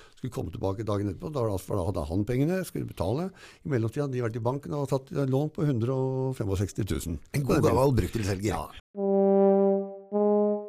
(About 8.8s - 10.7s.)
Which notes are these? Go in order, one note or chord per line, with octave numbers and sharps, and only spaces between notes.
G3
G#3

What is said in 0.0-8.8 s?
Skulle komme tilbake dagen etterpå, da, da hadde han pengene, skulle betale. I mellomtida hadde de vært i banken og tatt lån på 165 000. En god gammel Selger. Ja,